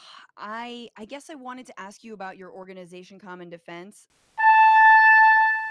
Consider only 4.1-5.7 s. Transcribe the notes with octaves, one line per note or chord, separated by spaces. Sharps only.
A5